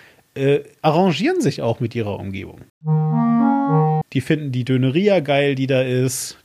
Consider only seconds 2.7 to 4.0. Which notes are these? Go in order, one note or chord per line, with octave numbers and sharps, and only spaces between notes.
D#3
A#3
C#4
D#3